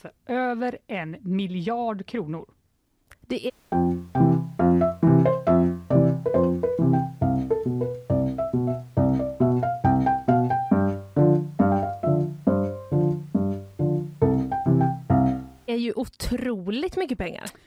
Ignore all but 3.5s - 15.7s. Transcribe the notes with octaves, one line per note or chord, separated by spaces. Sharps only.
F2 G5
C3 G5
E3
F2 F5
E5
C3 E3
C5
F2 E5
C3 E3 D5
B4
F2 C5
B4
C3 E3
G5
C2 F5
A4
B2
B4
C2 D5
E5
B2
E5
C2 D5
D5
B2 E5
F5
C2 G5
G5
B2 F5
G5
G2
D3 F3
G2 F5
G5
F5
D3 F3 E5
G2 C5
D3 F3
G2
D3 F3
C2 A4
G5
C3 E3
G5
C2 F5